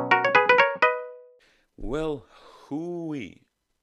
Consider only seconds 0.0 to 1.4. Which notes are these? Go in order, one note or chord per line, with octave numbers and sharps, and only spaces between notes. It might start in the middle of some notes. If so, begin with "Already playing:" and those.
Already playing: B2 F#3 C#4
F#4 A#4
C#5
G#4 B4
B4
A#4 C#5
B4 D#5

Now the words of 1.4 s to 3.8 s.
Well, hooey.